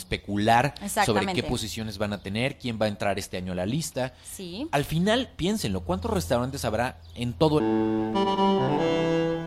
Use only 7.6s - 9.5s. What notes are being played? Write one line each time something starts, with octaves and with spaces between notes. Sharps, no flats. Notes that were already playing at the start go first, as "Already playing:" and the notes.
Already playing: A2
G3
G3
G3
C3
D3
E3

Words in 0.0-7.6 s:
especular sobre qué posiciones van a tener, quién va a entrar este año a la lista. Sí. Al final, piénsenlo, ¿cuántos restaurantes habrá en todo